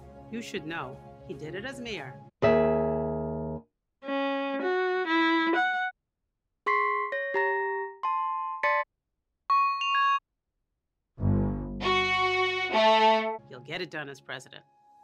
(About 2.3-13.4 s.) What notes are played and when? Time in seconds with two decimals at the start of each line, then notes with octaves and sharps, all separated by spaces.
2.42 D#2 G#4 E5
4.05 C#4
4.61 F#4
5.07 E4
5.55 F#5
6.66 G#4 C6 C#6 B6 C7
7.12 C#5 A#6
7.34 G4 A#5 A#6
8.03 A5 C6
8.63 D5 A5 C6 A6 B6 C#7
9.50 C#6
9.81 F7
9.95 G#6
11.18 G1
11.82 F#4
12.72 A3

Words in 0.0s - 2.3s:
You should know he did it as mayor.